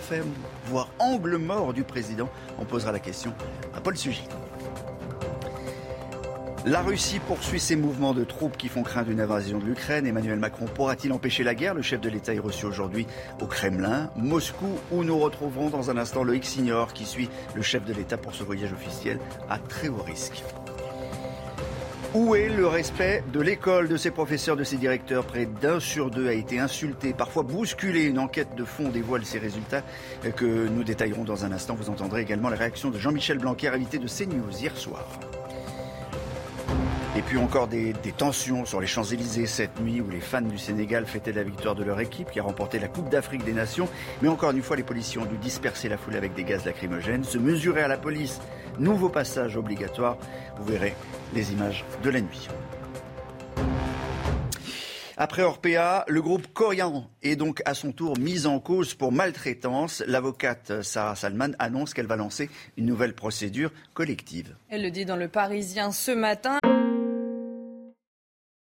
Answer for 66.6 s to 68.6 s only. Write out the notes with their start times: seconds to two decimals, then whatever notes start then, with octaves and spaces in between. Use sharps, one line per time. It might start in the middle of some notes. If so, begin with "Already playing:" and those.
66.63 A#3 C4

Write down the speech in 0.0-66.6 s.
faible, voire angle mort du président. On posera la question à Paul Sugy. La Russie poursuit ses mouvements de troupes qui font craindre une invasion de l'Ukraine. Emmanuel Macron pourra-t-il empêcher la guerre? Le chef de l'État est reçu aujourd'hui au Kremlin, Moscou, où nous retrouverons dans un instant Loïc Signor qui suit le chef de l'État pour ce voyage officiel à très haut risque. Où est le respect de l'école, de ses professeurs, de ses directeurs? Près d'un sur deux a été insulté, parfois bousculé. Une enquête de fond dévoile ces résultats que nous détaillerons dans un instant. Vous entendrez également la réaction de Jean-Michel Blanquer, invité de CNews hier soir. Et puis encore des, tensions sur les Champs-Élysées cette nuit où les fans du Sénégal fêtaient la victoire de leur équipe qui a remporté la Coupe d'Afrique des Nations. Mais encore une fois, les policiers ont dû disperser la foule avec des gaz lacrymogènes, se mesurer à la police. Nouveau passage obligatoire. Vous verrez les images de la nuit. Après Orpea, le groupe Corian est donc à son tour mis en cause pour maltraitance. L'avocate Sarah Salman annonce qu'elle va lancer une nouvelle procédure collective. Elle le dit dans Le Parisien ce matin.